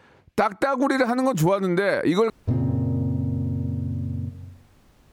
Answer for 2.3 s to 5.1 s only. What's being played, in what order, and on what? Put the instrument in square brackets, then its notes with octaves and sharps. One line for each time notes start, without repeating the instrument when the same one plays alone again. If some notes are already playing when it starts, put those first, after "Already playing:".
[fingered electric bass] F#2 A#2 C#3 C4